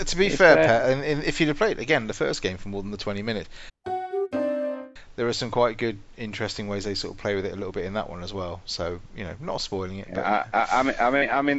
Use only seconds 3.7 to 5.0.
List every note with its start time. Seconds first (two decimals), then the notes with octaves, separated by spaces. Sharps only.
3.86 F#4 F#5
4.12 G4
4.33 C4 D4 D#4 D5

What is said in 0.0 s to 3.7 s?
to be it's fair, there. Pet, and, and if you'd have played again the first game for more than the 20 minutes,